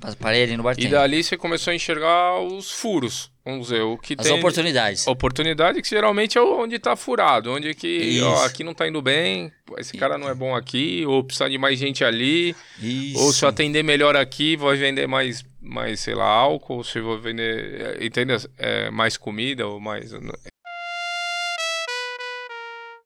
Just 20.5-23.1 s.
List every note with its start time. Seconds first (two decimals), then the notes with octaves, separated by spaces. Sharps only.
20.66 F5
21.58 E5
21.87 B4
22.18 B4
22.49 A#4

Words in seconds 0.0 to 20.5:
Parei ali no bartender. E dali você começou a enxergar os furos. Vamos dizer, o que As tem. oportunidades. Oportunidade que geralmente é onde está furado. Onde que, ó, aqui não está indo bem, esse cara não é bom aqui, ou precisa de mais gente ali. Isso. Ou se eu atender melhor aqui, vou vender mais, mais sei lá, álcool, se vou vender, entende? É, mais comida, ou mais.